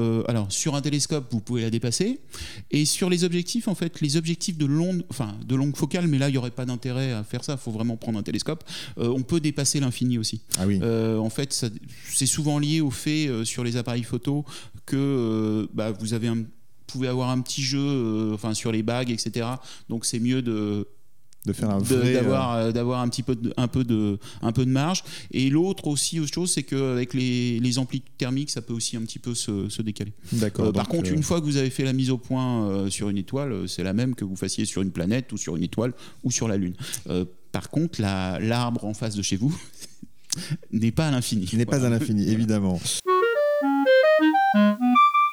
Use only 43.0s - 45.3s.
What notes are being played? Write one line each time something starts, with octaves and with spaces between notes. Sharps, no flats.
F#4
A#4
D5
C#4
C5
D#5
D#4
G5
G#3
B3
D6
D6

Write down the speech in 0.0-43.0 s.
alors, sur un télescope, vous pouvez la dépasser, et sur les objectifs, en fait, les objectifs de longue, enfin, de longue focale, mais là, il n'y aurait pas d'intérêt à faire ça, il faut vraiment prendre un télescope. Euh, on peut dépasser l'infini aussi. Ah oui. Euh, en fait, c'est souvent lié au fait euh, sur les appareils photo que bah, vous avez un, pouvez avoir un petit jeu enfin sur les bagues etc donc c'est mieux de de faire un d'avoir euh, d'avoir un petit peu de, un peu de un peu de marge. Et l'autre aussi autre chose c'est qu'avec les, les amplis thermiques ça peut aussi un petit peu se, se décaler. D'accord euh, par contre euh, une fois que vous avez fait la mise au point sur une étoile c'est la même que vous fassiez sur une planète ou sur une étoile ou sur la lune. Par contre l'arbre en face de chez vous n'est pas à l'infini. N'est pas à l'infini, évidemment.